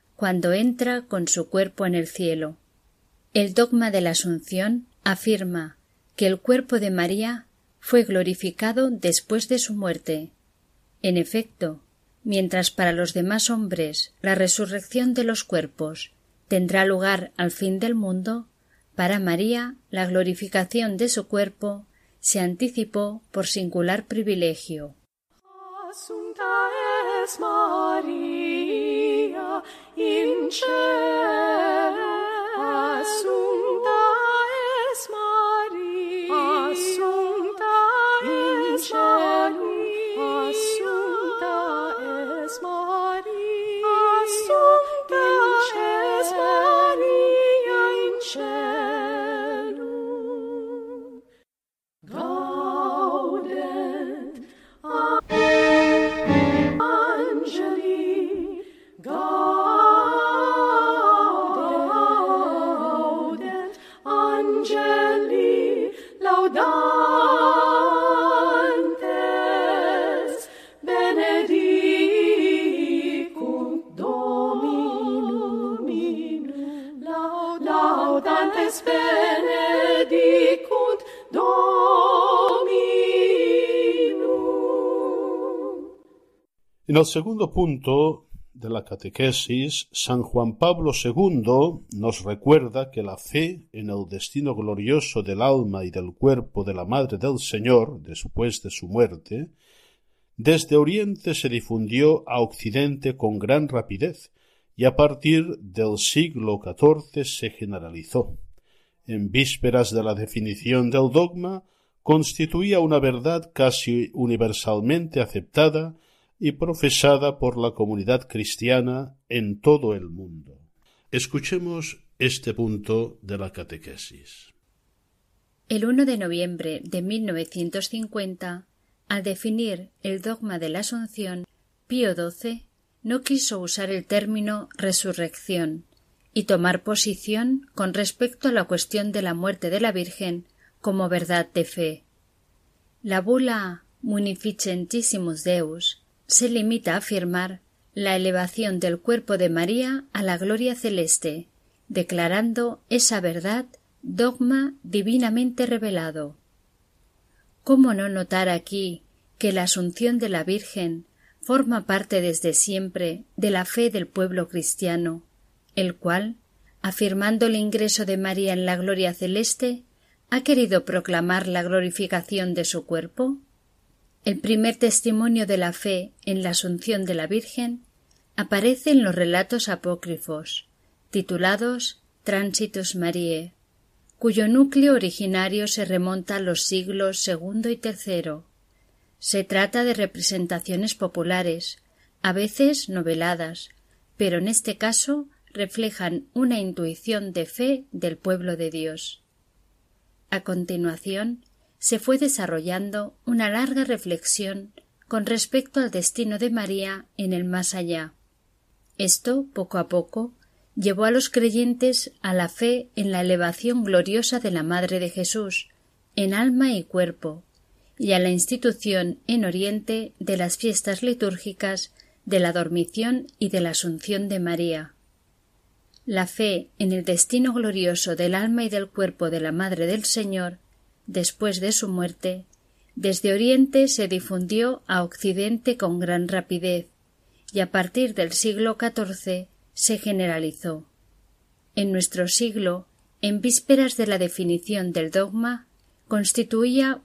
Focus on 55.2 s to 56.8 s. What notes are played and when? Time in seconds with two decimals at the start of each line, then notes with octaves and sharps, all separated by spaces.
55.31 D#4 A4 D#5
56.25 E2 G2 C#4 D4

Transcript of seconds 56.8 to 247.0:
Segundo punto de la catequesis, San Juan Pablo II nos recuerda que la fe en el destino glorioso del alma y del cuerpo de la Madre del Señor, después de su muerte, desde Oriente se difundió a Occidente con gran rapidez y a partir del siglo XIV se generalizó. En vísperas de la definición del dogma, constituía una verdad casi universalmente aceptada y profesada por la comunidad cristiana en todo el mundo. Escuchemos este punto de la catequesis. El 1 de noviembre de 1950, al definir el dogma de la Asunción, Pío XII no quiso usar el término resurrección y tomar posición con respecto a la cuestión de la muerte de la Virgen como verdad de fe. La bula Munificentissimus Deus se limita a afirmar la elevación del cuerpo de María a la gloria celeste, declarando esa verdad dogma divinamente revelado. ¿Cómo no notar aquí que la Asunción de la Virgen forma parte desde siempre de la fe del pueblo cristiano, el cual, afirmando el ingreso de María en la gloria celeste, ha querido proclamar la glorificación de su cuerpo? El primer testimonio de la fe en la Asunción de la Virgen aparece en los relatos apócrifos, titulados Tránsitos Mariae, cuyo núcleo originario se remonta a los siglos segundo y tercero. Se trata de representaciones populares, a veces noveladas, pero en este caso reflejan una intuición de fe del pueblo de Dios. A continuación, se fue desarrollando una larga reflexión con respecto al destino de María en el más allá. Esto, poco a poco, llevó a los creyentes a la fe en la elevación gloriosa de la Madre de Jesús, en alma y cuerpo, y a la institución en Oriente de las fiestas litúrgicas de la Dormición y de la Asunción de María. La fe en el destino glorioso del alma y del cuerpo de la Madre del Señor después de su muerte, desde Oriente se difundió a Occidente con gran rapidez, y a partir del siglo XIV se generalizó. En nuestro siglo, en vísperas de la definición del dogma, constituía